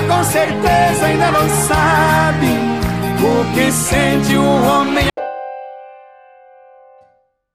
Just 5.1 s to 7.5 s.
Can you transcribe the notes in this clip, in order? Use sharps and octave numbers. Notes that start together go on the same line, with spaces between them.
C5 D5 F#5 G5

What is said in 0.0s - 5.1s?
com certeza ainda não sabe o que sente um homem